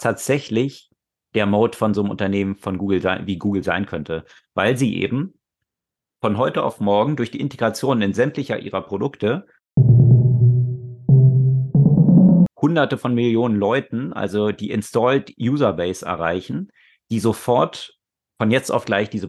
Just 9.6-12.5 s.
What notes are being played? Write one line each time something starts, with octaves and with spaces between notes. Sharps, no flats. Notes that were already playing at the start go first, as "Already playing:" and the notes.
B2
A#2
A#2
B2
C3
C#3
D3
D#3
F3
F#3
F3